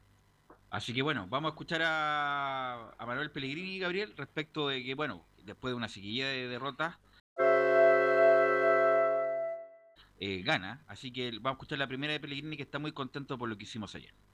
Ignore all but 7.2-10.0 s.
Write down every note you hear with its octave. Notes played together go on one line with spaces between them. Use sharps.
C#3 F#4 C5 E5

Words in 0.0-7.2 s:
Así que bueno, vamos a escuchar a, Manuel Pellegrini y Gabriel respecto de que, bueno, después de una seguidilla de derrotas,